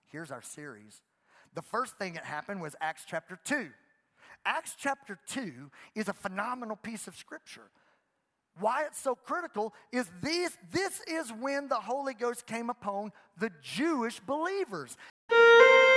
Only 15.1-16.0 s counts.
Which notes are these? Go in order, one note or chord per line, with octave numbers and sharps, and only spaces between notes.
A#4
C5